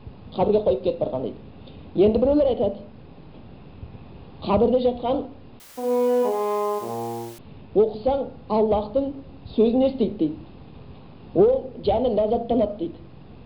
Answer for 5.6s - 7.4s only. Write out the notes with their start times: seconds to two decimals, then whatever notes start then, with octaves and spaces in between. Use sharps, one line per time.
5.78 B3
6.25 G#3
6.81 A#2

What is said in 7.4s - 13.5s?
оқысаң аллахтың сөзін естиді дейді. Ол жаны ләззаттанады дейді.